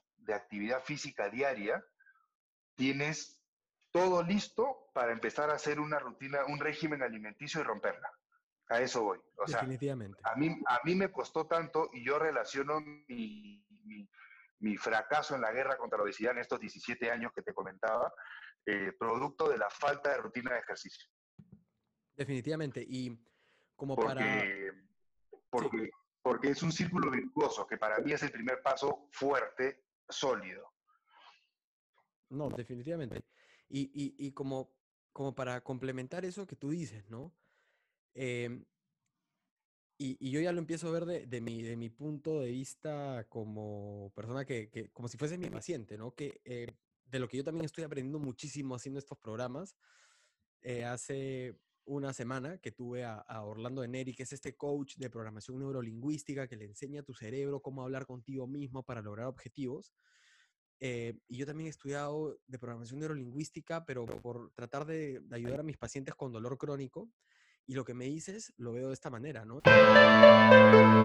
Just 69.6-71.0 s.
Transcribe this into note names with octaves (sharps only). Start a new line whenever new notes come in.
A2 C5
D5
D5
C5
A4